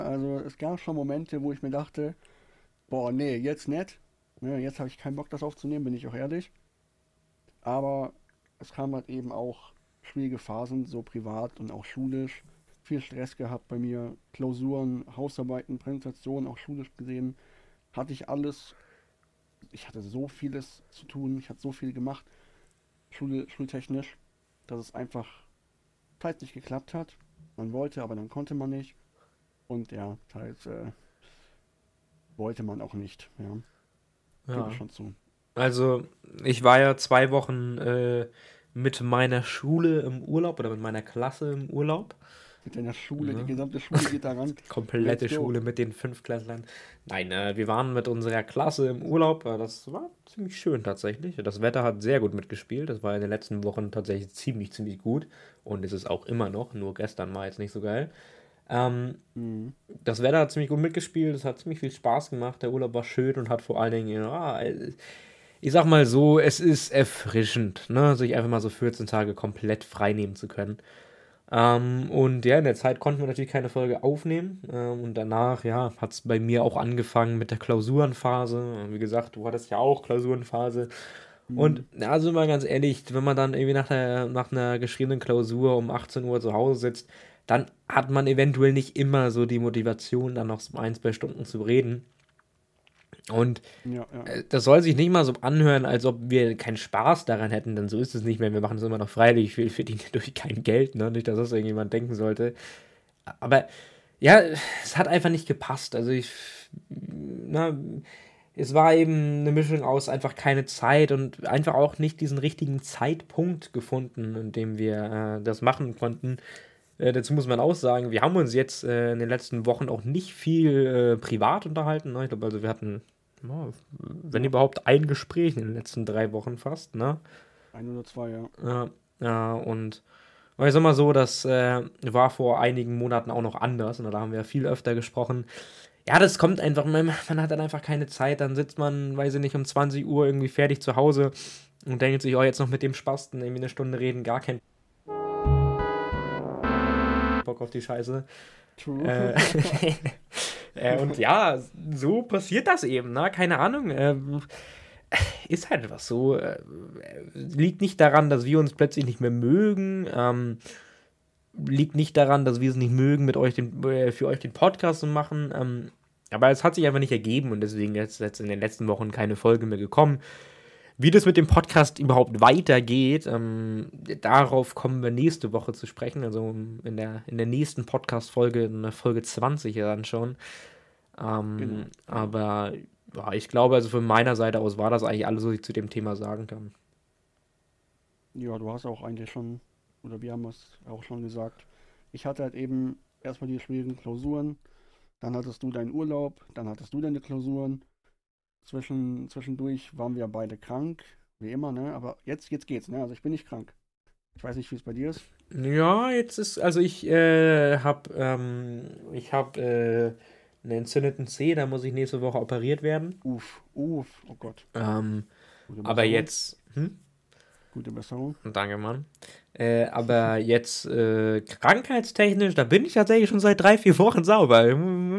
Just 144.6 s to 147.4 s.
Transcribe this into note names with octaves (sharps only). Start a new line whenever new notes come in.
F#2 D#3 G#4
D2 C#3
D4 B4
C2 F#2 D3 B3
C#2 A3 B3 C4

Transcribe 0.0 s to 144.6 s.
Also, es gab schon Momente, wo ich mir dachte, boah, nee, jetzt nicht. Ja, ne, jetzt habe ich keinen Bock, das aufzunehmen, bin ich auch ehrlich. Aber es kam halt eben auch schwierige Phasen, so privat und auch schulisch. Viel Stress gehabt bei mir, Klausuren, Hausarbeiten, Präsentationen, auch schulisch gesehen. Hatte ich alles. Ich hatte so vieles zu tun, ich hatte so viel gemacht, Schule, schultechnisch, dass es einfach teils nicht geklappt hat. Man wollte, aber dann konnte man nicht. Und ja, teils äh, wollte man auch nicht. Ja. Ja. schon zu. Also, ich war ja zwei Wochen äh, mit meiner Schule im Urlaub oder mit meiner Klasse im Urlaub. Mit deiner Schule, ja. die gesamte Schule geht da ran. Komplette Schule mit den fünf Klässlern. Nein, äh, wir waren mit unserer Klasse im Urlaub. Äh, das war ziemlich schön tatsächlich. Das Wetter hat sehr gut mitgespielt. Das war in den letzten Wochen tatsächlich ziemlich, ziemlich gut. Und es ist auch immer noch. Nur gestern war jetzt nicht so geil. Ähm, mhm. Das Wetter hat ziemlich gut mitgespielt, es hat ziemlich viel Spaß gemacht, der Urlaub war schön und hat vor allen Dingen, ja, ich sag mal so, es ist erfrischend, ne, sich einfach mal so 14 Tage komplett frei nehmen zu können. Ähm, und ja, in der Zeit konnten wir natürlich keine Folge aufnehmen. Ähm, und danach, ja, hat es bei mir auch angefangen mit der Klausurenphase. Wie gesagt, du hattest ja auch Klausurenphase. Mhm. Und also mal ganz ehrlich, wenn man dann irgendwie nach, der, nach einer geschriebenen Klausur um 18 Uhr zu Hause sitzt, dann hat man eventuell nicht immer so die Motivation, dann noch ein, zwei Stunden zu reden. Und ja, ja. Äh, das soll sich nicht mal so anhören, als ob wir keinen Spaß daran hätten, denn so ist es nicht mehr. Wir machen es immer noch freiwillig, wir verdienen durch kein Geld, ne? Nicht, dass das irgendjemand denken sollte. Aber ja, es hat einfach nicht gepasst. Also ich, na, es war eben eine Mischung aus einfach keine Zeit und einfach auch nicht diesen richtigen Zeitpunkt gefunden, in dem wir äh, das machen konnten. Äh, dazu muss man auch sagen, wir haben uns jetzt äh, in den letzten Wochen auch nicht viel äh, privat unterhalten. Ne? Ich glaube, also wir hatten, wenn überhaupt, ein Gespräch in den letzten drei Wochen fast. Ne? Ein oder zwei, ja. Ja, ja und ich sag mal so, das äh, war vor einigen Monaten auch noch anders. Und da haben wir viel öfter gesprochen. ja, das kommt einfach, man, man hat dann einfach keine Zeit, dann sitzt man, weiß ich nicht, um 20 Uhr irgendwie fertig zu Hause und denkt sich, oh, jetzt noch mit dem Spasten irgendwie eine Stunde reden, gar keinen